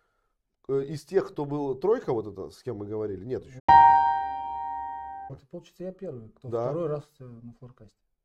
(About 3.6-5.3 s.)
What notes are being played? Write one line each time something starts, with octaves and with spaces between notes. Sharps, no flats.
G5 A#5